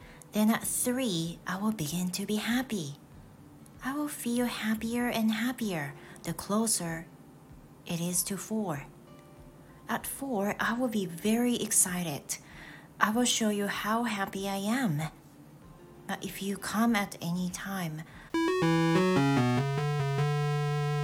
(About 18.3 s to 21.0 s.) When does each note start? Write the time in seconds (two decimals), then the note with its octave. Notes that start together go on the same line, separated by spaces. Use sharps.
18.34 E4
18.48 F#4
18.62 E3 E4
18.95 F#3 F#4
19.16 C#3 C#4
19.37 B2 B3
19.57 C#3
19.78 D3
19.99 C#3
20.18 D3